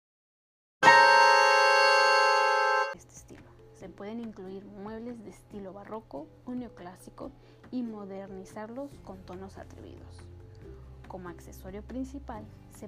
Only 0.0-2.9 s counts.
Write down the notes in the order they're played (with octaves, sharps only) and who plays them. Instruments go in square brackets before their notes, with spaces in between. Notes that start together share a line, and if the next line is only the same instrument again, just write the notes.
[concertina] G#4 A4 C5 [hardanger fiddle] C#5 [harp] A#5 G6